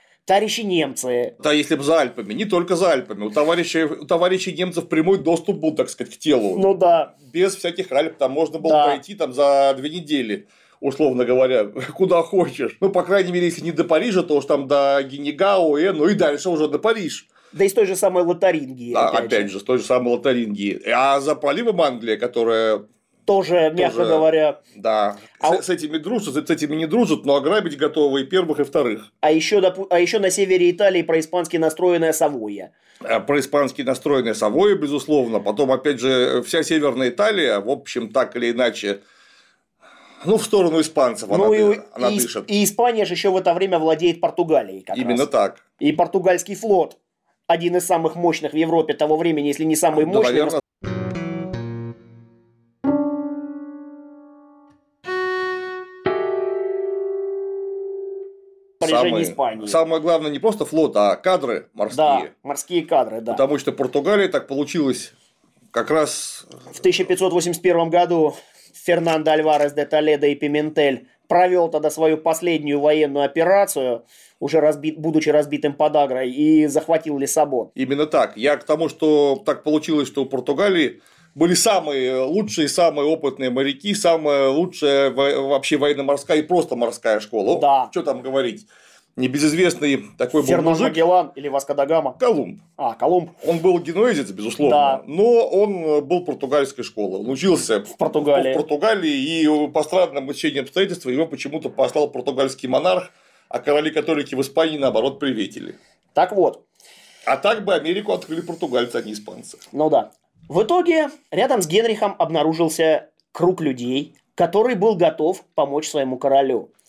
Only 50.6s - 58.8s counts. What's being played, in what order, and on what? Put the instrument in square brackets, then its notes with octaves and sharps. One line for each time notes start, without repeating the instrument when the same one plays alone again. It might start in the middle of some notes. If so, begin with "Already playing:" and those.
[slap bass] G2 A#2 [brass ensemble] F#3
[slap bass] E3
A#2
[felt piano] C#4 D4
[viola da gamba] F#4
[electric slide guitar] F#4 G4 A4 D#5 E5 G#5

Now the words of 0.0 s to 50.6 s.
товарищи немцы. Да, если бы за Альпами, не только за Альпами. У товарищей, у товарищей немцев прямой доступ был, так сказать, к телу. Ну да, Без всяких Альп там можно было Да. пройти там за две недели. Условно говоря, куда хочешь. Ну, по крайней мере, если не до Парижа, то уж там до Генегао, э, ну и дальше уже до Париж. да и с той же самой Лотарингии. Да, опять, же, с той же самой Лотарингии. А за проливом Англия, которая, Тоже, мягко Тоже- говоря. да, А с, с этими дружат, с этими не дружат, но ограбить готовы и первых, и вторых. А еще, допу- а еще на севере Италии происпански настроенная Савойя. А Про-испански настроенные Савои, безусловно. Потом, опять же, вся Северная Италия, в общем, так или иначе, ну, в сторону испанцев она, ну ды- и, она и- дышит. и Испания же еще в это время владеет Португалией. Как Именно раз. так. И португальский флот. Один из самых мощных в Европе того времени, если не самый Да, мощный в наверное,